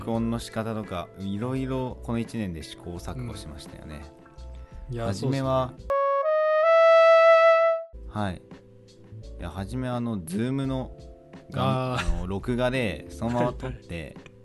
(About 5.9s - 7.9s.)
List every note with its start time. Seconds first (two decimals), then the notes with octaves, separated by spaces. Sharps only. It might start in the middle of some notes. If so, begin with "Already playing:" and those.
Already playing: C#5
6.23 D#5
6.63 E5